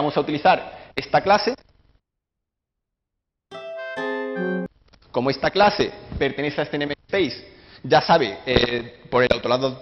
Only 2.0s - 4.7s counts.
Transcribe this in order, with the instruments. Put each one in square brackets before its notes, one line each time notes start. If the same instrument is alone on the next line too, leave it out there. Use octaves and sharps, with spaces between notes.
[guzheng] G4 E5
[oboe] C5
[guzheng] C4 G#4 [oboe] A5
[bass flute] F#3 [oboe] G5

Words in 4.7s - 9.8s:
Como esta clase pertenece a este namespace, ya sabe, eh, por el autolado